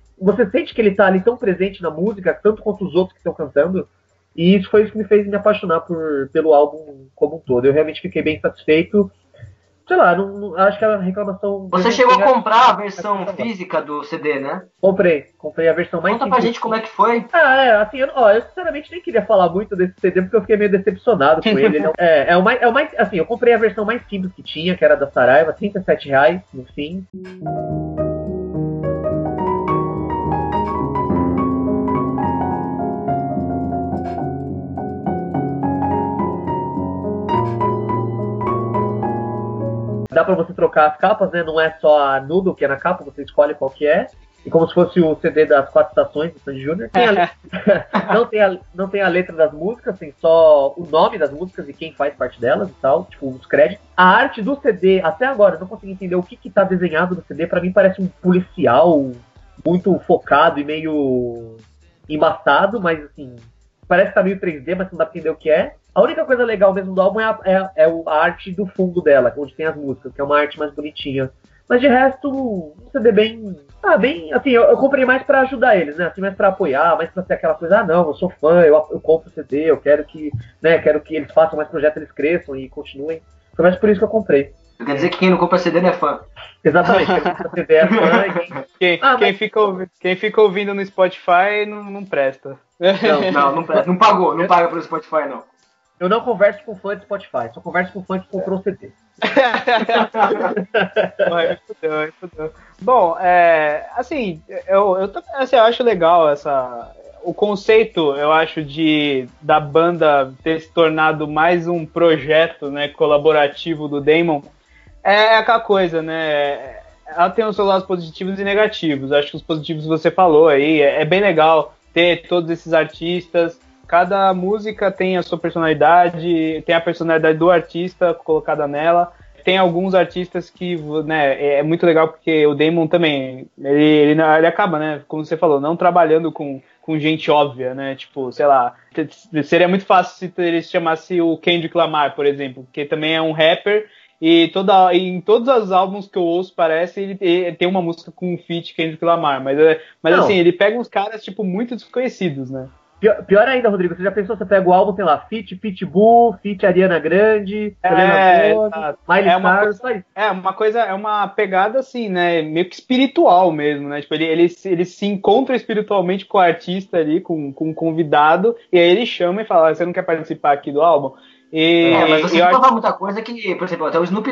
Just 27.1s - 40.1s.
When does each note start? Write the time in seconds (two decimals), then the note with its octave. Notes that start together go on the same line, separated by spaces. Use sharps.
27.13 F#3
27.41 D#3 F5
27.56 D#5
27.69 D#2
27.97 D#2 D#5
28.27 F#3
28.54 D#3
28.83 D#2 C#5
29.04 D#5
29.11 D#2
29.25 F#5
29.38 F#3 A#5
29.47 B5
29.68 D#3 C#6
29.96 D#2
30.10 A#5
30.25 D#2
30.32 G#5
30.52 G#3 A#5
30.68 C#6
30.75 B5
30.81 C#3
30.95 B5
31.10 F2
31.16 B5
31.38 F2 C#6
31.67 G#3
31.88 B5
31.94 C#3 C#6
32.18 G#5
32.23 F2 A#5
32.41 F#5
32.51 F2 G#5
32.79 G#3 F5
33.08 C#3 F5
33.29 D#5
33.37 F2
33.50 F5
33.64 F2
33.72 F5
33.92 F3 F#5
34.05 F5
34.18 C#3 F#5
34.50 F#2
34.77 G#3 F#5
35.06 F3 F#5
35.34 C#3 F#5
35.63 F#2 G#5
35.82 G#5
35.91 G#3 A#5
36.19 F3 B5
36.47 C#3 A#5
36.76 F#2
37.04 G#3
37.29 A#5
37.33 A#2 B5
37.61 G#3 B5
37.89 A#2 B5
38.19 G#3
38.41 B5
38.46 A#2 C#6
38.74 G#3 B5
39.03 A#2 G#5
39.32 G#3
39.59 A#2 C#5
39.88 G#3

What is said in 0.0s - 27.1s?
Você sente que ele tá ali tão presente na música, tanto quanto os outros que estão cantando. E isso foi isso que me fez me apaixonar por, pelo álbum como um todo. Eu realmente fiquei bem satisfeito sei lá, não, não, acho que a reclamação. Você chegou a comprar a versão física do CD, né? Comprei, comprei a versão mais Conta pra gente como é que foi. Ah, é, assim, eu, ó, eu sinceramente nem queria falar muito desse CD porque eu fiquei meio decepcionado com ele. ele é, é, o mais, é o mais, assim, eu comprei a versão mais simples que tinha, que era da Saraiva, 37 reais no fim.